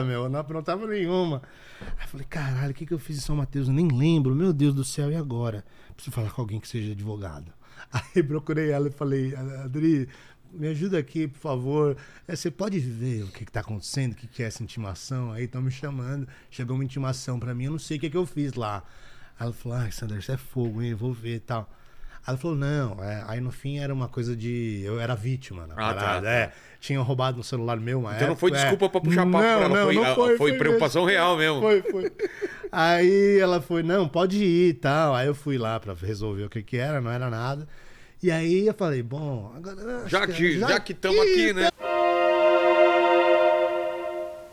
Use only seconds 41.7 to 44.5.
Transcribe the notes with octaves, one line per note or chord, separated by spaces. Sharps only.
F4 C5 D#5 F5 A#5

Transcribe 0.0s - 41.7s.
meu. Não aprontava nenhuma. Aí eu falei, caralho, o que, que eu fiz em São Mateus? Eu nem lembro. Meu Deus do céu, e agora? Preciso falar com alguém que seja advogado. Aí procurei ela e falei, Adri, me ajuda aqui, por favor. É, Você pode ver o que, que tá acontecendo, o que, que é essa intimação? Aí estão me chamando. Chegou uma intimação pra mim, eu não sei o que, que eu fiz lá. Aí ela falou, ah, Sandra, isso é fogo, hein? Eu vou ver e tal. Aí ela falou, não, é, aí no fim era uma coisa de. Eu era vítima na Ah, tá, parada. tá. É, tinham roubado um celular meu, uma Então não foi época, desculpa é. pra puxar papo não, ela, não, foi- não a- foi, foi preocupação mesmo. real mesmo. Foi, foi. Aí ela foi, não, pode ir e tal. Aí eu fui lá pra resolver o que que era, não era nada. E aí eu falei, bom, agora. Já que- já que tamo aqui, né?